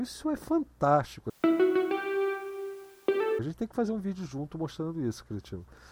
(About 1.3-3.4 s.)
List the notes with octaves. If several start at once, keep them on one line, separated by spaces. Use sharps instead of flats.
E4
F#4
F#4
G4
G4
A4